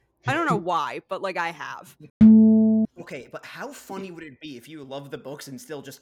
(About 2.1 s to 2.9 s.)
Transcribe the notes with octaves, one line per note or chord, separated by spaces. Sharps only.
A3